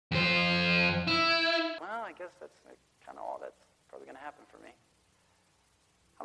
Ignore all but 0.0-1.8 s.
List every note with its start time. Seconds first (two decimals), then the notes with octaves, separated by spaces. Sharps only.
0.11 F2 C5
1.07 E4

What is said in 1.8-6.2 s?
well, I guess that's like, kind of all that's probably going to happen for me. How